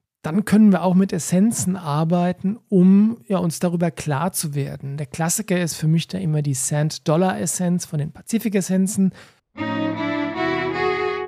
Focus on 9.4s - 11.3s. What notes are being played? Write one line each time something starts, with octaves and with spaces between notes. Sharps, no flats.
A2 F3 C#4 D#4
D4 E4
E2 C3 E3 E4 F#4
F#4 G#4